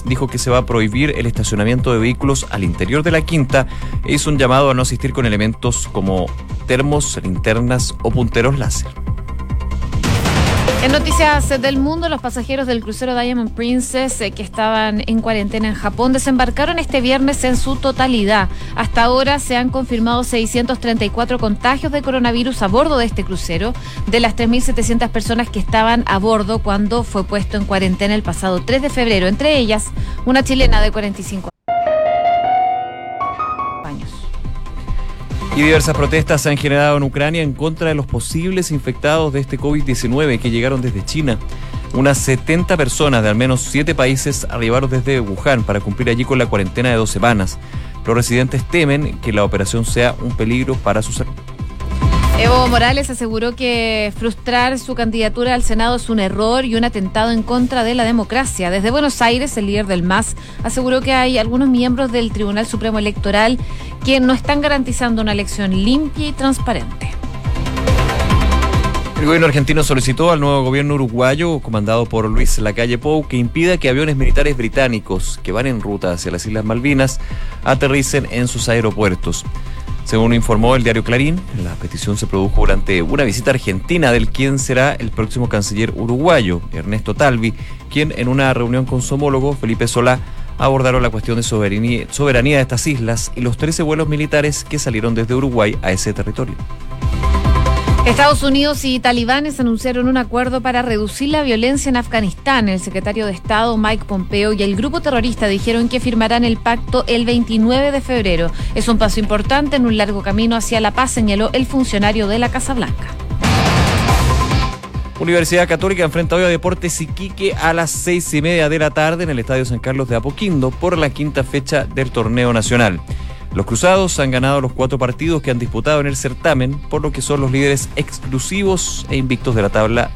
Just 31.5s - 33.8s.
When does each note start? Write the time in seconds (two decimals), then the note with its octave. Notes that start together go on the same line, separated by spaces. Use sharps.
31.68 F5
31.86 D#5
32.06 F5
32.25 F5
32.44 F#5
33.21 C#6
33.39 D#6
33.59 C#6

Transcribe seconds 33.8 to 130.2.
años. Y diversas protestas se han generado en Ucrania en contra de los posibles infectados de este COVID-19 que llegaron desde China. Unas 70 personas de al menos 7 países arribaron desde Wuhan para cumplir allí con la cuarentena de dos semanas. Los residentes temen que la operación sea un peligro para su salud. Evo Morales aseguró que frustrar su candidatura al Senado es un error y un atentado en contra de la democracia. Desde Buenos Aires, el líder del MAS aseguró que hay algunos miembros del Tribunal Supremo Electoral que no están garantizando una elección limpia y transparente. El gobierno argentino solicitó al nuevo gobierno uruguayo, comandado por Luis Lacalle Pou, que impida que aviones militares británicos que van en ruta hacia las Islas Malvinas aterricen en sus aeropuertos. Según informó el diario Clarín, la petición se produjo durante una visita argentina del quien será el próximo canciller uruguayo, Ernesto Talvi, quien en una reunión con su homólogo, Felipe Solá, abordaron la cuestión de soberanía, soberanía de estas islas y los 13 vuelos militares que salieron desde Uruguay a ese territorio. Estados Unidos y talibanes anunciaron un acuerdo para reducir la violencia en Afganistán. El secretario de Estado Mike Pompeo y el grupo terrorista dijeron que firmarán el pacto el 29 de febrero. Es un paso importante en un largo camino hacia la paz, señaló el funcionario de la Casa Blanca. Universidad Católica enfrenta hoy a Deportes Iquique a las seis y media de la tarde en el Estadio San Carlos de Apoquindo por la quinta fecha del torneo nacional. Los Cruzados han ganado los cuatro partidos que han disputado en el certamen, por lo que son los líderes exclusivos e invictos de la tabla